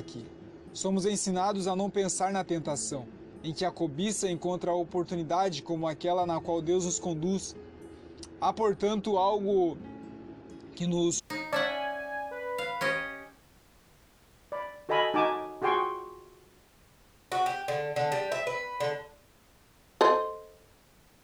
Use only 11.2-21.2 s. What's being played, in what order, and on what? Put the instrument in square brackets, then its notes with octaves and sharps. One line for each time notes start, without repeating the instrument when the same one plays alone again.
[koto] D#4
[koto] C#4 E5 F#5 [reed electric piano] D5 [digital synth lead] A5
[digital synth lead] G#5
B4
[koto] F5
C#4 G4 D#5
[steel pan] D5 B5
F#4 A4 D#5 G#5 B5
D#4 F#4 G#5 A5 D6
F4 F#4 G#4 G5 C6 C#6
[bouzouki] F#4
G4
D3
D3
G3
E5
B4
D3
[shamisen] A4 C5 D#5